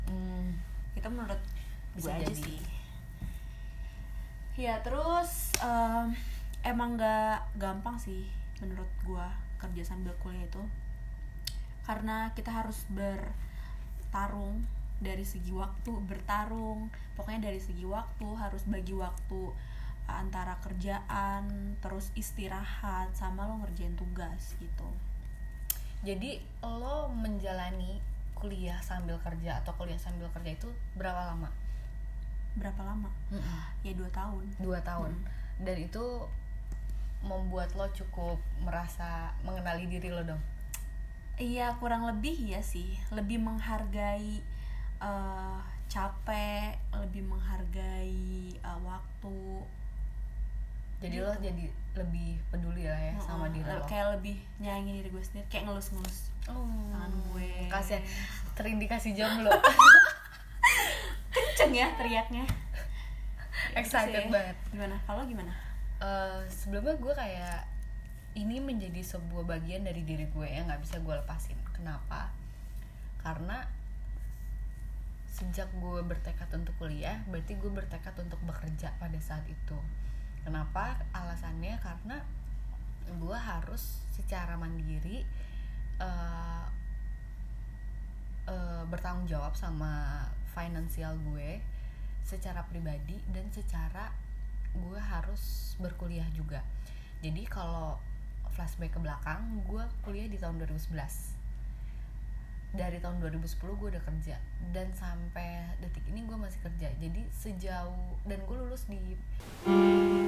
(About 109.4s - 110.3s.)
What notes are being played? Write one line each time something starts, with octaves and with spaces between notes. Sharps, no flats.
G3 G#3 F4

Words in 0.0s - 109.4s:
Hmm, itu menurut Bisa gue aja jadi. sih. Ya terus em, emang nggak gampang sih menurut gue kerja sambil kuliah itu. Karena kita harus bertarung dari segi waktu bertarung. Pokoknya dari segi waktu harus bagi waktu antara kerjaan terus istirahat sama lo ngerjain tugas gitu jadi lo menjalani kuliah sambil kerja atau kuliah sambil kerja itu berapa lama? Berapa lama? Ya dua tahun. Dua tahun. Dan itu membuat lo cukup merasa mengenali diri lo dong? Iya kurang lebih ya sih. Lebih menghargai eh, capek lebih menghargai eh, waktu jadi lo jadi lebih peduli lah ya sama Heeh, diri lo. Kayak lebih nyayangin diri gue sendiri kayak ngelus-ngelus oh. tangan gue. kasian terindikasi jomblo kenceng ya teriaknya. Excited Sih. banget. Gimana? Kalau gimana? Eh, sebelumnya gue kayak ini menjadi sebuah bagian dari diri gue yang nggak bisa gue lepasin. Kenapa? Karena sejak gue bertekad untuk kuliah berarti gue bertekad untuk bekerja pada saat itu kenapa? Alasannya karena gue harus secara mandiri eh, eh, bertanggung jawab sama finansial gue secara pribadi dan secara gue harus berkuliah juga. Jadi kalau flashback ke belakang gue kuliah di tahun 2011 dari tahun 2010 gue udah kerja. Dan sampai detik ini gue masih kerja. Jadi sejauh dan gue lulus di